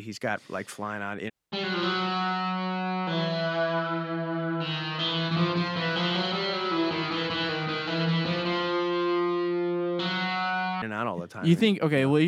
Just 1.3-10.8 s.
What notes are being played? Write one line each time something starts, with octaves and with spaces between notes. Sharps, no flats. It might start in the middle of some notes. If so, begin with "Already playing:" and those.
G3
F#3
F3
F#3
E3
D#3
E3
E3
F3
F3
E3
F3
F#3
G3
F#3
E3
D#3
E3
E3
D#3
D#3
E3
E3
F3
F3
F#3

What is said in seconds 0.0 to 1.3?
he's got like flying on in